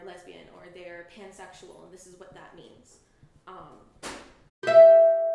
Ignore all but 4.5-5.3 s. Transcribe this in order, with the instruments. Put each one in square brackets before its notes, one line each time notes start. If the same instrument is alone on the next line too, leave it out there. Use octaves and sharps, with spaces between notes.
[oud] G4 E5